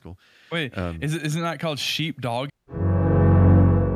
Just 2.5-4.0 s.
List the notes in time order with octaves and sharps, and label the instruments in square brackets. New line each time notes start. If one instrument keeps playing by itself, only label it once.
[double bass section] F#1 F#2 C#3 E3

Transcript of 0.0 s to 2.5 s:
cool. Wait, um, is it is it not called Sheep, Dog,